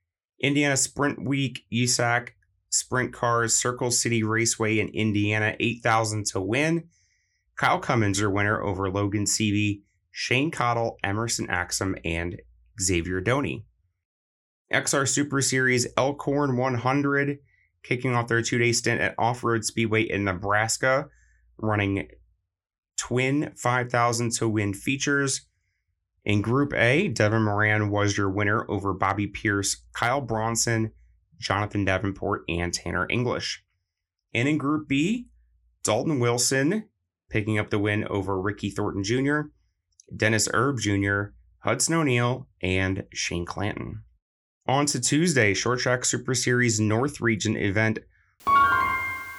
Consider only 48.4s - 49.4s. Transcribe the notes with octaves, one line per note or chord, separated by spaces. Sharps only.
C#6
F6
G6
C6
C7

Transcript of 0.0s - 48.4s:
Indiana Sprint Week, USAC Sprint Cars, Circle City Raceway in Indiana, 8,000 to win. Kyle Cummins, your winner over Logan Seavey, Shane Cottle, Emerson Axsom, and Xavier Doney. XR Super Series Elkhorn 100 kicking off their two day stint at Off Road Speedway in Nebraska, running twin 5,000 to win features. In Group A, Devin Moran was your winner over Bobby Pierce, Kyle Bronson, Jonathan Davenport, and Tanner English. And in Group B, Dalton Wilson picking up the win over Ricky Thornton Jr., Dennis Erb Jr., Hudson O'Neal, and Shane Clanton. On to Tuesday, Short Track Super Series North Region event,